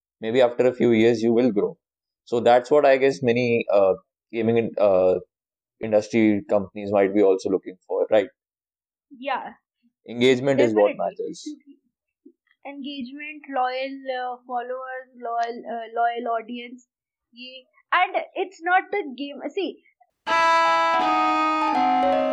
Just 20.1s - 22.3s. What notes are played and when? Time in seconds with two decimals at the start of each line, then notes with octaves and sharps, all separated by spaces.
20.28 E4 A5
20.65 G#5
20.94 F#5
21.01 D#4 G#5
21.62 A5
21.68 G#5
21.75 C4 F#5
22.03 C#5
22.13 D#5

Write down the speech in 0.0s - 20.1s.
maybe after a few years you will grow so that's what I guess many gaming industry companies might be also looking for right engagement is what matters engagement loyal followers loyal loyal audience ये and it's not the game see